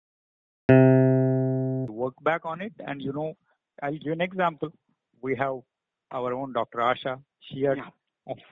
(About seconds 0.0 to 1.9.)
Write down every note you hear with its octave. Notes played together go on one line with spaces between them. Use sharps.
C3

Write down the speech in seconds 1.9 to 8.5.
work back on it. And you know, I'll give you an example. We have our own Dr. Asha. She had Yeah. a